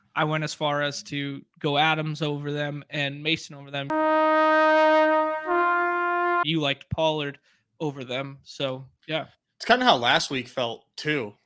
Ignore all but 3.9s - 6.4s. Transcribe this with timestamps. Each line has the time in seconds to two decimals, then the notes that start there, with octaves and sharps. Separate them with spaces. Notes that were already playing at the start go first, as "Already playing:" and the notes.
Already playing: D#4
5.48 F4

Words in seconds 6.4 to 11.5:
You liked Pollard over them. So, yeah. It's kind of how last week felt too.